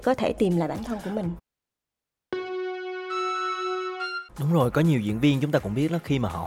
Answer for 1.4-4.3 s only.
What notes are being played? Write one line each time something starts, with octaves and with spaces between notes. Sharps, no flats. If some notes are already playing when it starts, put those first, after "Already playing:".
F#4
E6
F6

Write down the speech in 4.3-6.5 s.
Đúng rồi, có nhiều diễn viên chúng ta cũng cũng biết là khi mà họ